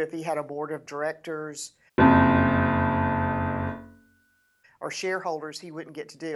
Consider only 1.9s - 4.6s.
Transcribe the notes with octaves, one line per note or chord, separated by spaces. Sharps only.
F#1 F2